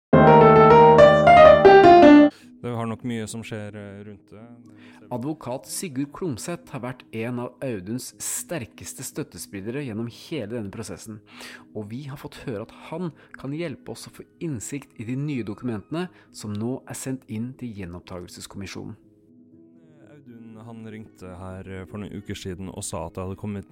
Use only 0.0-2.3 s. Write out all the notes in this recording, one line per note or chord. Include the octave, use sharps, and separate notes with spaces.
D#2 D#3 A3 C5
A#4
A4
A4
A#4
D5
F5
D#5
D5
G4
F4
D4